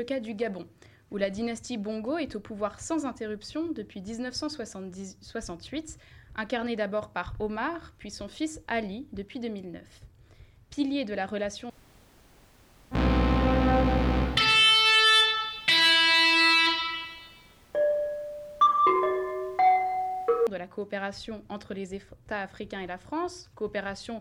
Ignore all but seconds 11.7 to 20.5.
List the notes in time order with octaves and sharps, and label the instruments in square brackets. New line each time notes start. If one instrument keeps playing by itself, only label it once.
[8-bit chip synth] B1 [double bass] C4
[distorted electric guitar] A4
E4
[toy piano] D5
D6
F#4
D#5
F#5
A#4